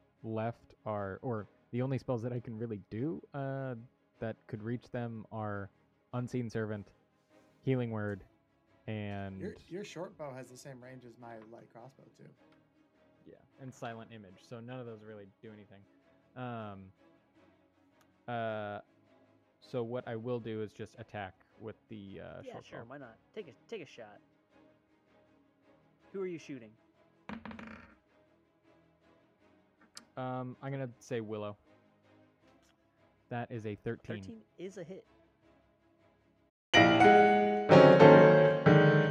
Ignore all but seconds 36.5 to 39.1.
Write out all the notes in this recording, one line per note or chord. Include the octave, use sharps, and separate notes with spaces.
A#1 E4 F5 A#6 D7 F#7
G#3 F#5
D3 D#3 F#3 C4 C#4
D#3 F#3 A#3 C#4 A4 C5
D3 D#3 G#3